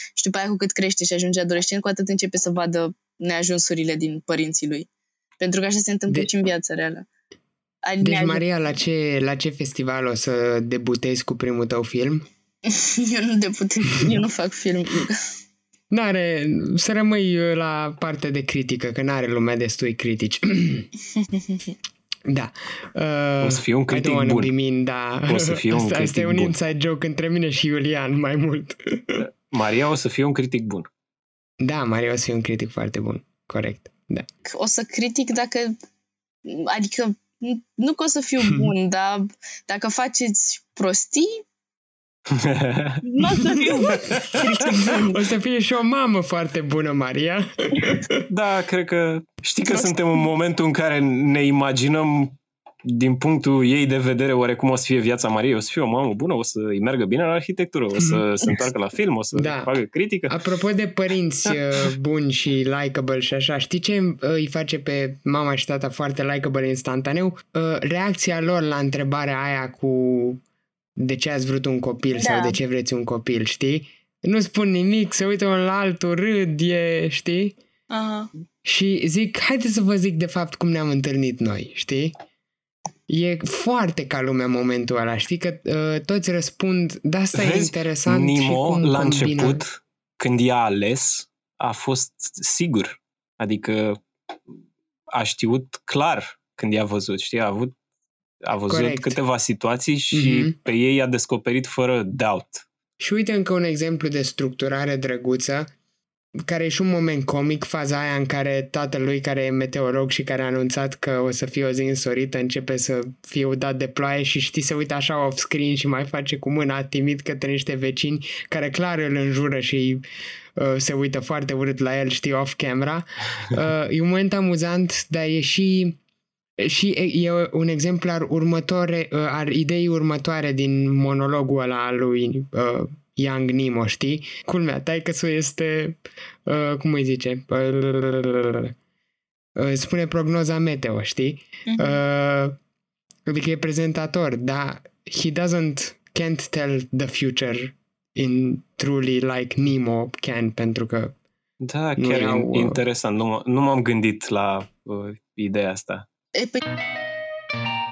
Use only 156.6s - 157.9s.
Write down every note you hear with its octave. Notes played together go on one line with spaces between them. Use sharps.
B2 D#4
E5 F#5
D#5
A#2 D5
G5 A#5